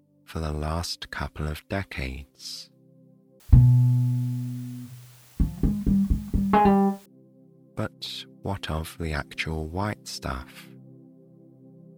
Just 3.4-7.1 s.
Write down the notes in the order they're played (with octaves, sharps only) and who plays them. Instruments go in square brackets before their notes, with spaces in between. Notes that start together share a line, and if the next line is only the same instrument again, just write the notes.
[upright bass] B2
F3
G#3
G3
G#3
G3
G#3
G3